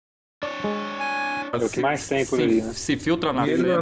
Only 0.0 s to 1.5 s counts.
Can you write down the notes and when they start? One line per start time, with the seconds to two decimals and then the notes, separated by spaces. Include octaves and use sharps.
0.43 D4 C#5 D5
0.64 G#3
0.99 G#5